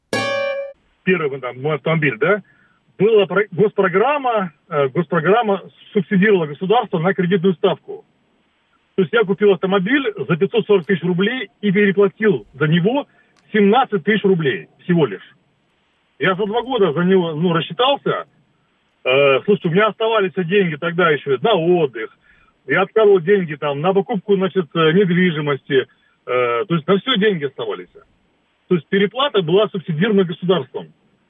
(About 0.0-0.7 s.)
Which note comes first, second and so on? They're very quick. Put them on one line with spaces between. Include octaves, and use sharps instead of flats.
C#5 G5 D5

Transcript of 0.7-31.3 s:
первый там, мой автомобиль, да, была про- госпрограмма, э, госпрограмма субсидировала государство на кредитную ставку. То есть я купил автомобиль за 540 тысяч рублей и переплатил за него 17 тысяч рублей всего лишь. Я за два года за него ну, рассчитался. Э, слушайте, у меня оставались деньги тогда еще на отдых. Я откладывал деньги там на покупку, значит, э, недвижимости. Э, то есть на все деньги оставались. То есть переплата была субсидирована государством.